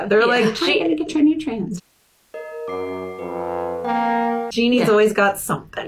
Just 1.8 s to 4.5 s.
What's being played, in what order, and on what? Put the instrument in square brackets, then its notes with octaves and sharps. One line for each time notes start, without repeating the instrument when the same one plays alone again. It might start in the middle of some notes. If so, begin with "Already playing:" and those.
[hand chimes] A#4 D#5
[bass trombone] F#2 [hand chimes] D6 C7
[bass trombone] F2 [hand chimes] B4
[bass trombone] A#3 [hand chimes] G5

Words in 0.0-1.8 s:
it. They're like, How are you gonna get your nutrients?